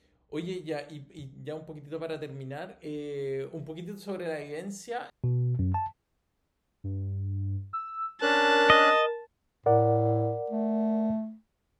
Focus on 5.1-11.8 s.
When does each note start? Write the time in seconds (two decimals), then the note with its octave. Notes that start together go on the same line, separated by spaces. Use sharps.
5.24 B2
5.59 F#2
5.74 A5
6.84 G2
7.73 E6
8.22 C#4 D4 A#4 A5 F#6
8.70 D#5
9.66 A2 A#4 D5 F#5
10.50 A3